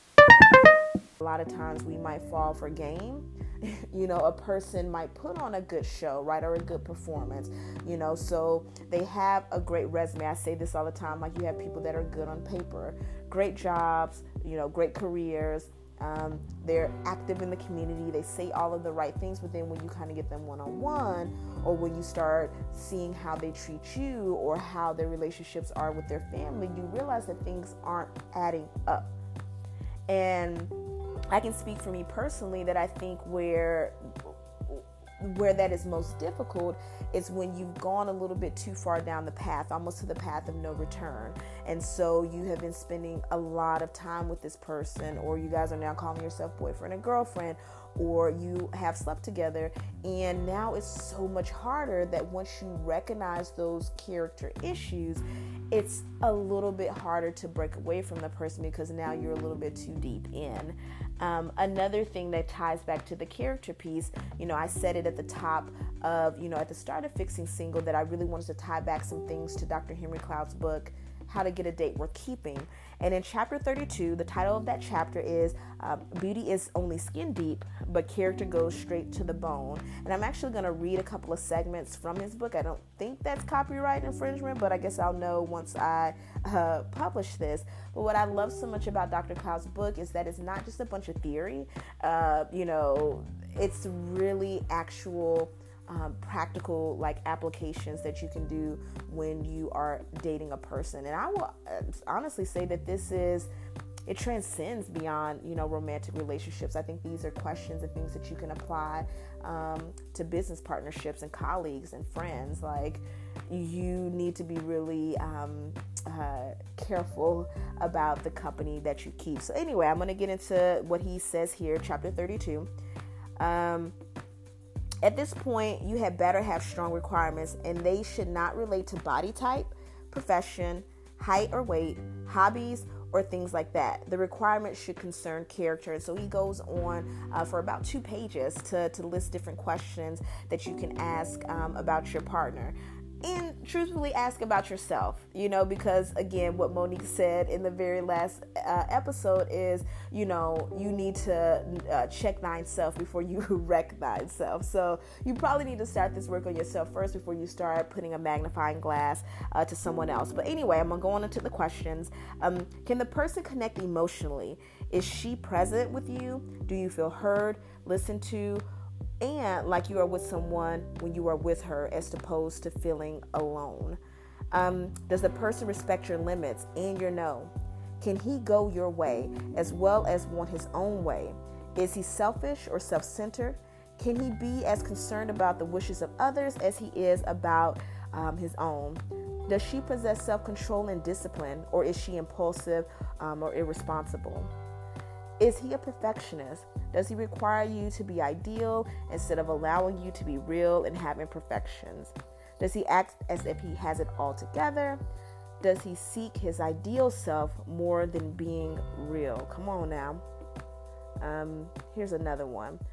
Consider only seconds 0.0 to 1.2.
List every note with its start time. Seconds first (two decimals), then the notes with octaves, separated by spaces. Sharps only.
0.18 D5
0.30 A#5
0.42 A5
0.54 C5
0.65 D#5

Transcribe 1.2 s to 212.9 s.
lot of times we might fall for game you know, a person might put on a good show, right, or a good performance, you know, so they have a great resume. I say this all the time like, you have people that are good on paper, great jobs, you know, great careers. Um, they're active in the community. They say all of the right things, but then when you kind of get them one on one, or when you start seeing how they treat you or how their relationships are with their family, you realize that things aren't adding up. And I can speak for me personally that I think where where that is most difficult is when you've gone a little bit too far down the path, almost to the path of no return. And so you have been spending a lot of time with this person, or you guys are now calling yourself boyfriend and girlfriend, or you have slept together. And now it's so much harder that once you recognize those character issues, it's a little bit harder to break away from the person because now you're a little bit too deep in. Um, another thing that ties back to the character piece, you know, I said it at the top of, you know, at the start of Fixing Single that I really wanted to tie back some things to Dr. Henry Cloud's book, How to Get a Date Worth Keeping. And in chapter 32, the title of that chapter is uh, Beauty is Only Skin Deep, but Character Goes Straight to the Bone. And I'm actually going to read a couple of segments from his book. I don't think that's copyright infringement, but I guess I'll know once I uh, publish this. But what I love so much about Dr. Cloud's book is that it's not just a bunch of theory, uh, you know, it's really actual um, practical like applications that you can do when you are dating a person. And I will uh, honestly say that this is it transcends beyond you know romantic relationships. I think these are questions and things that you can apply um, to business partnerships and colleagues and friends. Like you need to be really um, uh, careful about the company that you keep. So anyway i'm going to get into what he says here chapter 32 um, At this point, you had better have strong requirements, and they should not relate to body type, profession, height or weight, hobbies, or things like that. The requirements should concern character. And so he goes on uh, for about two pages to, to list different questions that you can ask um, about your partner and truthfully ask about yourself you know because again what monique said in the very last uh, episode is you know you need to uh, check thyself before you wreck thyself. So you probably need to start this work on yourself first before you start putting a magnifying glass uh, to someone else. But anyway i'm gonna go on into the questions. Um, can the person connect emotionally? Is she present with you? Do you feel heard listened to and like you are with someone when you are with her as opposed to feeling alone. Um, does the person respect your limits and your no? Can he go your way as well as want his own way? Is he selfish or self centered? Can he be as concerned about the wishes of others as he is about um, his own? Does she possess self control and discipline, or is she impulsive um, or irresponsible? Is he a perfectionist? Does he require you to be ideal instead of allowing you to be real and have imperfections? Does he act as if he has it all together? Does he seek his ideal self more than being real? Come on now. Um, here's another one.